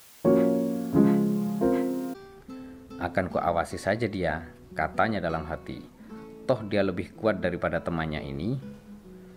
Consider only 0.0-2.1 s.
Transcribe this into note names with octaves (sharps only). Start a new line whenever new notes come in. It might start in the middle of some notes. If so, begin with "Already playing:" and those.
F3 A#3 C#4 F#4 C#5
C#3 F3 G#3
C4 F4 A#4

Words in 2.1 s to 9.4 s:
Akan kuawasi saja dia, katanya dalam hati. Toh dia lebih kuat daripada temannya ini.